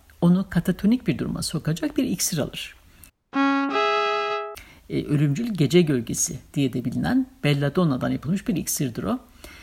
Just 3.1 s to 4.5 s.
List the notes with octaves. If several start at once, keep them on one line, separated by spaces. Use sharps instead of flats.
C#4
G#4 E5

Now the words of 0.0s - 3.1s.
onu katatonik bir duruma sokacak bir iksir alır.